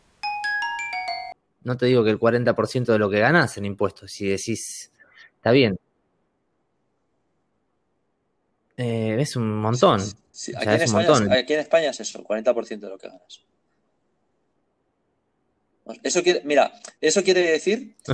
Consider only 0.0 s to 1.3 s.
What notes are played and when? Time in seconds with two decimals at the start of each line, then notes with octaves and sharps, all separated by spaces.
0.23 G#5
0.44 G#6
0.62 A#5
0.79 D7
0.93 F#5
1.08 F5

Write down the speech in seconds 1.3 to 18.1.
no te digo que el 40% de lo que ganas en impuestos, si decís, está bien. Eh, es un montón. aquí, en España, es eso, el 40% de lo que ganas. Eso quiere, mira, eso quiere decir